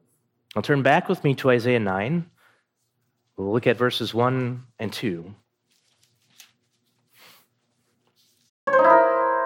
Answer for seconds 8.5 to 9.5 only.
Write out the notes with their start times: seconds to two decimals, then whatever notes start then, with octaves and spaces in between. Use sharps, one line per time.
8.67 C#5
8.73 C5
8.79 D#4
8.84 E4
8.90 A#4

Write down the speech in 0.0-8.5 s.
I'll turn back with me to Isaiah 9. We'll look at verses 1 and 2.